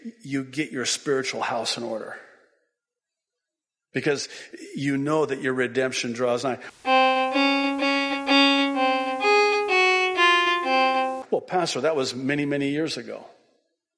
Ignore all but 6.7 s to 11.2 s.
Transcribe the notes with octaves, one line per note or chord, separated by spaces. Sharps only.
C4
C#4
C#4
C#4
C4
G#4
F#4
F4
C4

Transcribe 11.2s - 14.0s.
Well, Pastor, that was many, many years ago.